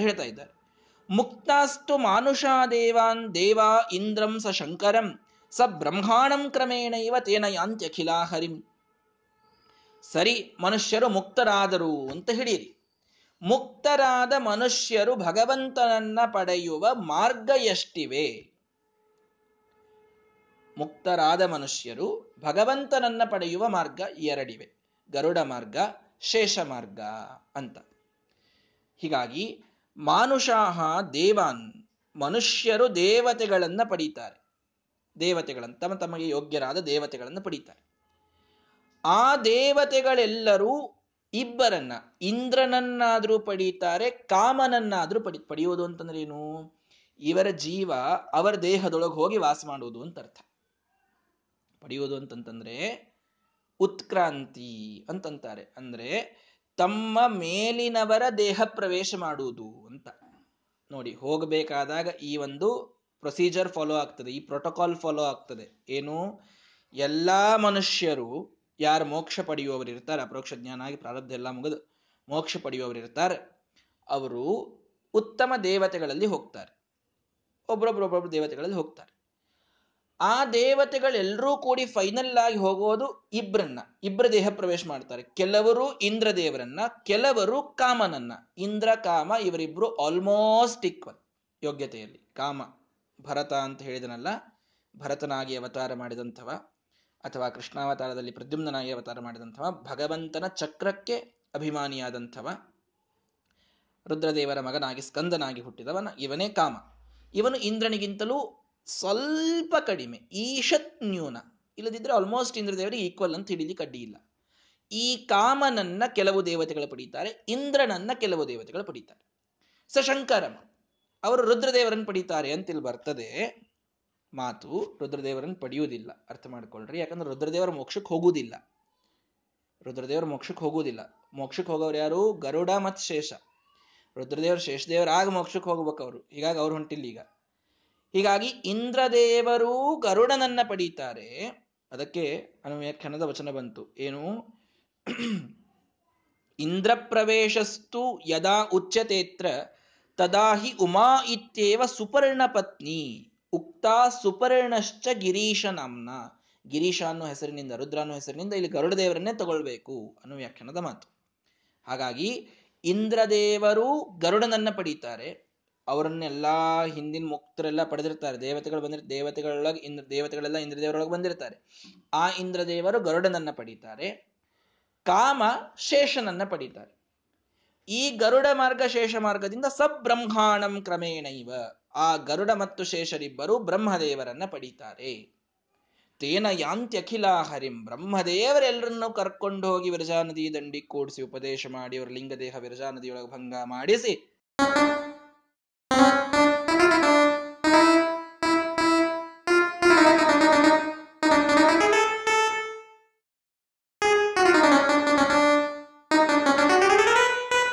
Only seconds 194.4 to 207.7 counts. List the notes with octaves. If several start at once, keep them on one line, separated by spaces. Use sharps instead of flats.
C#4
D4
C4
C#4
D4
E4
F4
E4
D4
D#4
E4
E4
E4
F4
F4
E4
D#4
E4
D#4
D4
D#4
D4
D#4
D#4
D4
D4
D#4
E4
G#4
A4
A4
G#4
F#4
F4
D#4
D4
C#4
D4
D4
C#4
D4
D#4
D4
C#4
D4
F#4
G4
G#4
A4
A#4
B4
B4